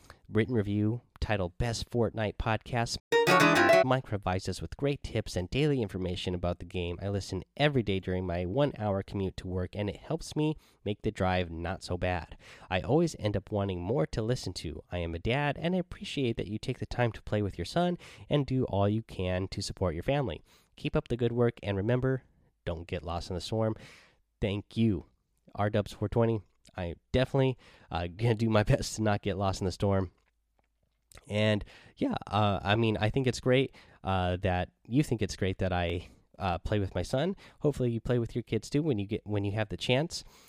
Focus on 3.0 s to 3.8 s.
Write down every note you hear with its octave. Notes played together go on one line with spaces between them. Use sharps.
A#4
F3 F#3 D4 C#5
E3 G#3 D4
G2 C4 E4 F4
F#3 E5